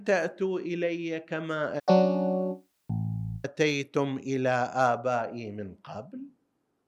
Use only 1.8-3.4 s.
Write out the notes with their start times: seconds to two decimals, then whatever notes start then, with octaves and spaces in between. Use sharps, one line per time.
1.88 F#3 C#4 D4 F#4
2.89 A1